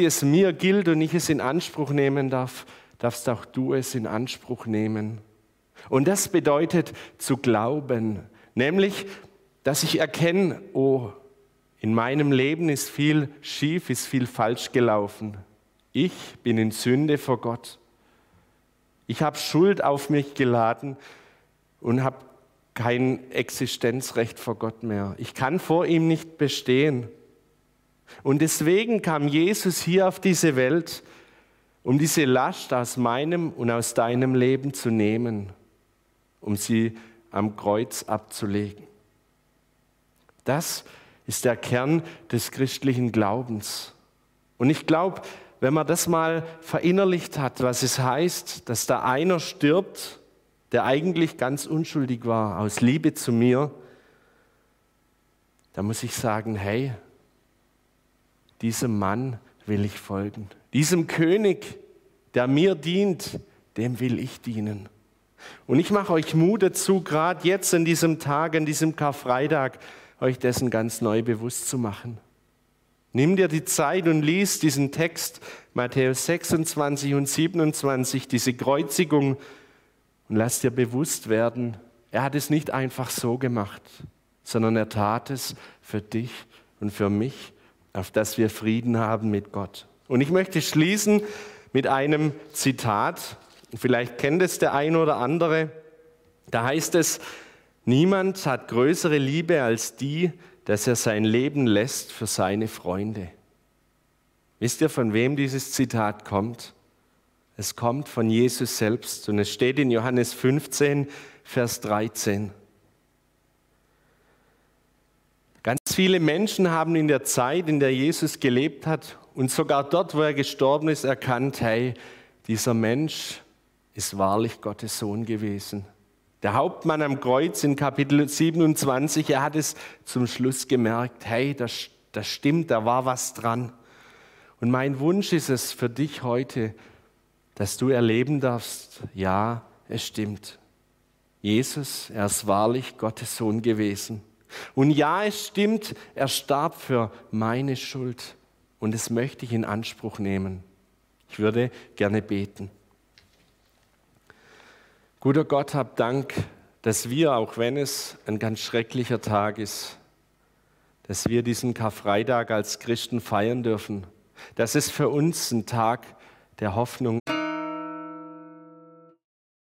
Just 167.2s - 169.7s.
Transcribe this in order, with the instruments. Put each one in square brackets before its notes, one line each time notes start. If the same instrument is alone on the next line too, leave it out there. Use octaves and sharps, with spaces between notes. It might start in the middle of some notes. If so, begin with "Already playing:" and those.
[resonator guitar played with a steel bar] E3 D#4